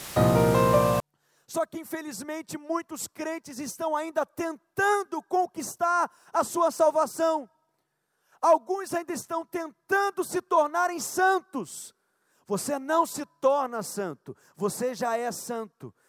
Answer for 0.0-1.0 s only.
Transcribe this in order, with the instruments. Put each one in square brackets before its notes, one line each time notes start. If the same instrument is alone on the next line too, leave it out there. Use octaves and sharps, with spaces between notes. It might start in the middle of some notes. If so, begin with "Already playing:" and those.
[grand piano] C2 A#2 F3 D#5
A#4
C5
D5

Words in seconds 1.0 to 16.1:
Só que infelizmente muitos crentes estão ainda tentando conquistar a sua salvação. Alguns ainda estão tentando se tornarem santos. Você não se torna santo, você já é santo.